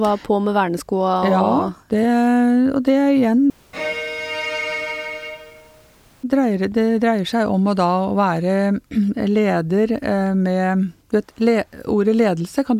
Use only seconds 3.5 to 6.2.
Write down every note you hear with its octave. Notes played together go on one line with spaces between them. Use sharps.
D#4 A#4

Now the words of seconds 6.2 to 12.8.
dreier, det dreier seg om å da være leder eh, med du vet, le, Ordet ledelse kan